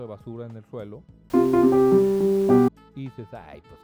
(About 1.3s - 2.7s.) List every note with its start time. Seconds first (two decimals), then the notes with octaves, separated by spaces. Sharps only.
1.34 C3 F4
1.53 F4
1.63 C3
1.72 G4
1.92 G3
2.20 G3
2.49 B2 G4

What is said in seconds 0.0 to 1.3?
de basura en el suelo